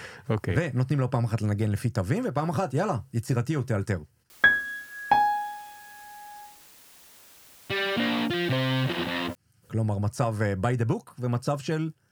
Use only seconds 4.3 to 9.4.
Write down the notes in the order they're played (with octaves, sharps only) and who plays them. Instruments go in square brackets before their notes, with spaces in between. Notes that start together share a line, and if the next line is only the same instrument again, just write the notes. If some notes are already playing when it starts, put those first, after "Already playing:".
[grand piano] G#6
G#5
[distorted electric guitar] G3
A#3 D4
F3 F4
C3 C5
E2 F3
F2